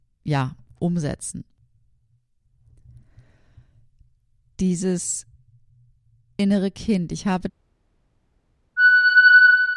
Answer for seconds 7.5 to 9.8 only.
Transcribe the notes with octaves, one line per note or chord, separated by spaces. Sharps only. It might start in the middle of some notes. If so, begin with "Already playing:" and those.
F#6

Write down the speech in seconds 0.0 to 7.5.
ja, umsetzen. Dieses innere Kind. Ich habe